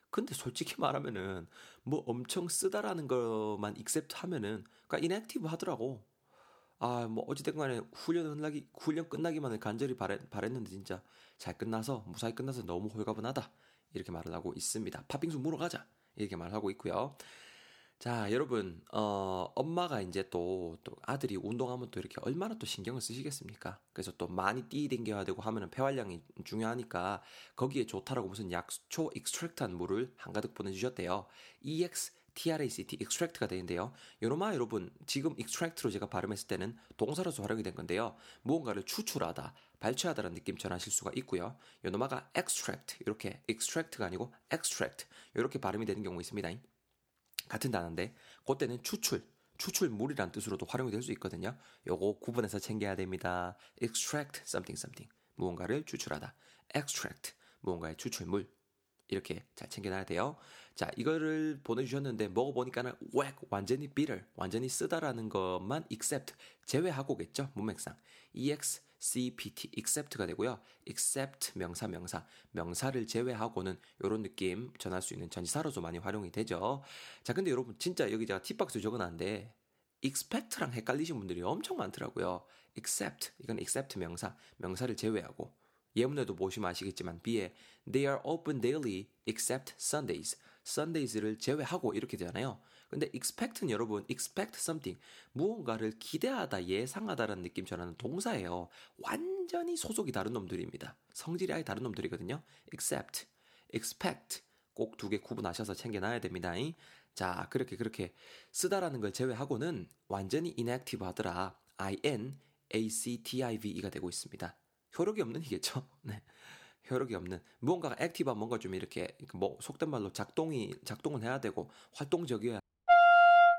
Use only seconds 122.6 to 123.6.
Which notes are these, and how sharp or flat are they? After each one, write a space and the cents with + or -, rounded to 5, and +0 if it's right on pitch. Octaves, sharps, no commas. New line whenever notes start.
F5 -5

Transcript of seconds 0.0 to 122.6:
근데 솔직히 말하면은 뭐 엄청 쓰다라는 것만 except 하면은 그러니까 inactive 하더라고. 아, 뭐 어찌됐건 간에 훈련 끝나기 훈련 끝나기만을 간절히 바랬, 바랬는데 진짜 잘 끝나서 무사히 끝나서 너무 홀가분하다. 이렇게 말을 하고 있습니다. 팥빙수 물어 가자. 이렇게 말하고 있고요. 자, 여러분, 어, 엄마가 이제 또, 또 아들이 운동하면 또 이렇게 얼마나 또 신경을 쓰시겠습니까? 그래서 또 많이 뛰댕겨야 되고 하면은 폐활량이 중요하니까 거기에 좋다라고 무슨 약초 extract한 물을 한가득 보내주셨대요. EX TRACT extract가 되는데요. 요놈아 여러분 지금 extract로 제가 발음했을 때는 동사로서 활용이 된 건데요. 무언가를 추출하다, 발췌하다라는 느낌 전하실 수가 있고요. 요노마가 extract 이렇게 extract가 아니고 extract 이렇게 발음이 되는 경우 있습니다. 같은 단어인데 그때는 추출, 추출물이란 뜻으로도 활용이 될 수 있거든요. 요거 구분해서 챙겨야 됩니다. extract something something 무언가를 추출하다. extract 무언가의 추출물 이렇게 잘 챙겨놔야 돼요. 자, 이거를 보내주셨는데 먹어보니까는 웩 완전히 bitter, 완전히 쓰다라는 것만 except 제외하고겠죠 문맥상 ex CPT, except가 되고요. except 명사 명사 명사를 제외하고는 이런 느낌 전할 수 있는 전치사로도 많이 활용이 되죠. 자, 근데 여러분 진짜 여기 제가 팁박스 적어놨는데 expect랑 헷갈리신 분들이 엄청 많더라고요. except 이건 except 명사 명사를 제외하고 예문에도 보시면 아시겠지만 B에 They are open daily except Sundays. Sundays를 제외하고 이렇게 되잖아요. 근데 expect는 여러분 expect something 무언가를 기대하다 예상하다라는 느낌 전하는 동사예요. 완전히 소속이 다른 놈들입니다. 성질이 아예 다른 놈들이거든요. except, expect 꼭 두 개 구분하셔서 챙겨놔야 됩니다. 자 그렇게 그렇게 쓰다라는 걸 제외하고는 완전히 inactive 하더라. inactive가 되고 있습니다. 효력이 없는 이겠죠. 네. 효력이 없는 무언가가 액티브한 뭔가 좀 이렇게 뭐 속된 말로 작동이 작동을 해야 되고 활동적이어야